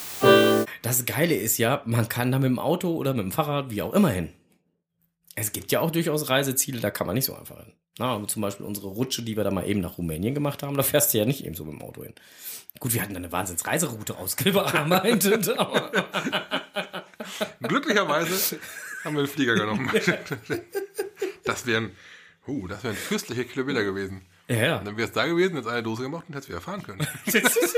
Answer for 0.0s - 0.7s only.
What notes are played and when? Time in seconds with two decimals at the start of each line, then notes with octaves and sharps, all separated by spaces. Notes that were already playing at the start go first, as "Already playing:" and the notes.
0.22 A2 A3 D4 G4 B4 D5